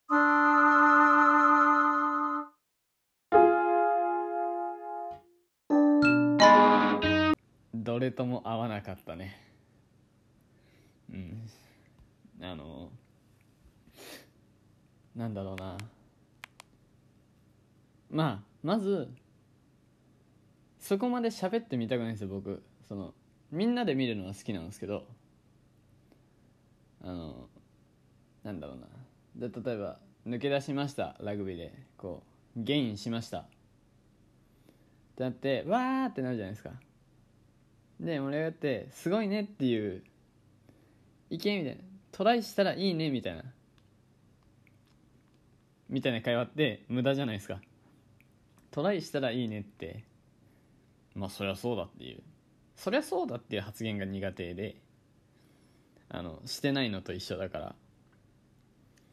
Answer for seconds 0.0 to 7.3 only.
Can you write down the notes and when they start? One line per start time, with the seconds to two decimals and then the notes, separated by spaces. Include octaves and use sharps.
0.09 D4 C6 D#6 E6
3.32 F4 G#4
5.70 D4 B4 D5 G5
6.02 B2 F6 E7
6.40 G2 G#3 B3 D#5 G#5 B5 C6 A6
6.55 G#4
7.03 F#2 D#4 A#6